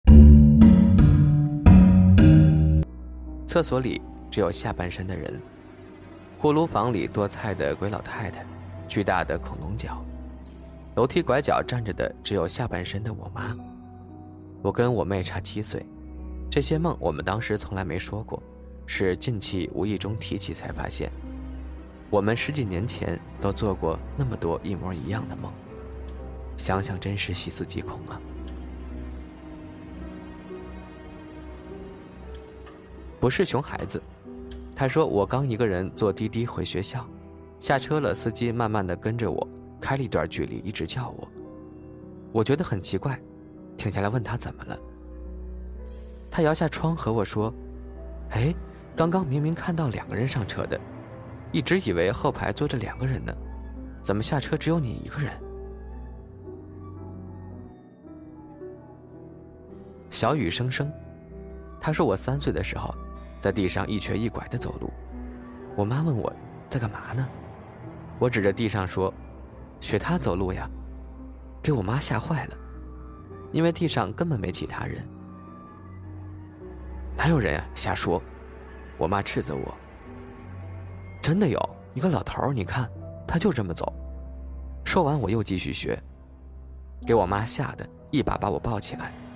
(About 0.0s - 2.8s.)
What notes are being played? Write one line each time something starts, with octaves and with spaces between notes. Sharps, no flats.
D2
F#2
D3
F#2
D#2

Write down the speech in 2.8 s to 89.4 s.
厕所里只有下半身的人，锅炉房里剁菜的鬼老太太，巨大的恐龙脚，楼梯拐角站着的只有下半身的我妈。我跟我妹差七岁，这些梦我们当时从来没说过，是近期无意中提起才发现，我们十几年前都做过那么多一模一样的梦。想想真是细思极恐啊！不是熊孩子，他说我刚一个人坐滴滴回学校，下车了，司机慢慢的跟着我，开了一段距离，一直叫我，我觉得很奇怪，停下来问他怎么了。他摇下窗和我说：“哎，刚刚明明看到两个人上车的，一直以为后排坐着两个人呢，怎么下车只有你一个人？”小雨声声，他说我三岁的时候，在地上一瘸一拐的走路。我妈问我在干嘛呢？我指着地上说：“学他走路呀。”给我妈吓坏了，因为地上根本没其他人。哪有人呀？瞎说！我妈斥责我。真的有一个老头你看，他就这么走。说完，我又继续学，给我妈吓得一把把我抱起来。